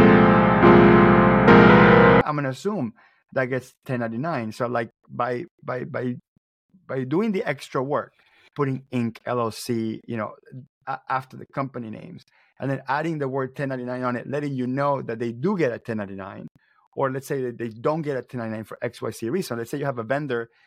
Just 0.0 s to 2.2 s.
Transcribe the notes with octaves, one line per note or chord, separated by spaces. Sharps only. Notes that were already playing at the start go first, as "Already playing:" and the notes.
Already playing: C2 A#2 F3 G#3 C4 A4
C2 A#2 F3 G#3 C4
C2 A#2 F3 G#3 C4 A#4
B4
B4